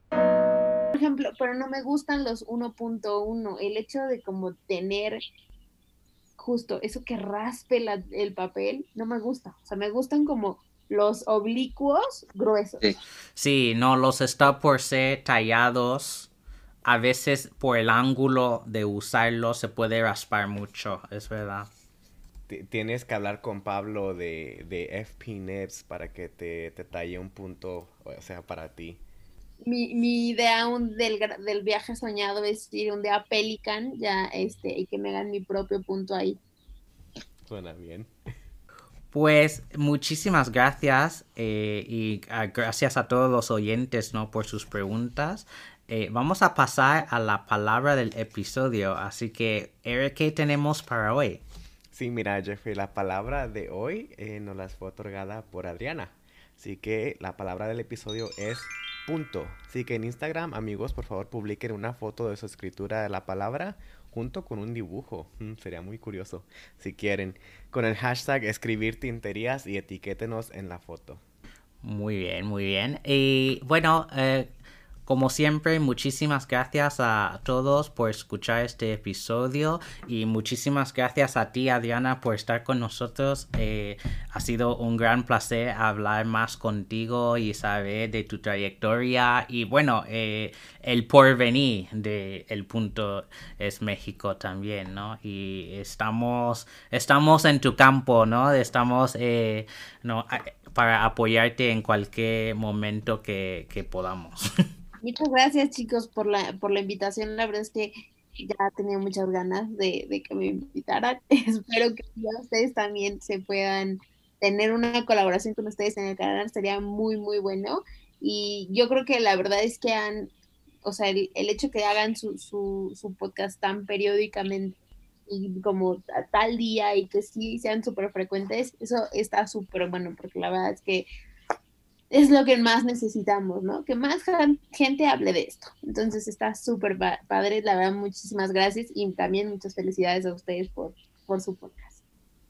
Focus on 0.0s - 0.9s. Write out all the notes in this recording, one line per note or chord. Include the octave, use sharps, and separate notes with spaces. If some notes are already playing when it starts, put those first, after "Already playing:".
A#2 F#3 B3 D#4